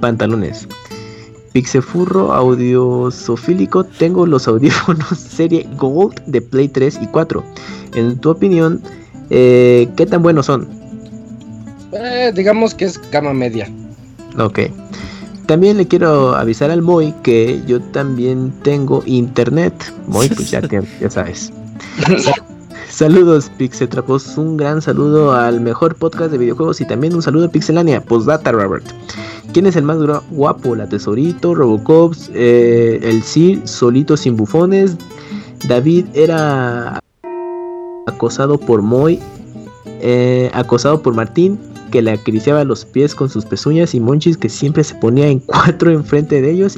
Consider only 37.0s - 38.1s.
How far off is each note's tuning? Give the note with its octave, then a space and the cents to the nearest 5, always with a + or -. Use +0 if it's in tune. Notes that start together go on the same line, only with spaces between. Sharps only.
F4 +15 E5 +0 A#5 +0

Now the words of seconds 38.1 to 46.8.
acosado por Moy, eh, acosado por Martín, que le acariciaba los pies con sus pezuñas y Monchis que siempre se ponía en cuatro enfrente de ellos